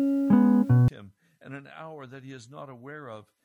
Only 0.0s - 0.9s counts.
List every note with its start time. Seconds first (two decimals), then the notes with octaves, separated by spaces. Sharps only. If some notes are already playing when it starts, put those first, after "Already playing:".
Already playing: C#4
0.30 G#3 B3
0.69 B2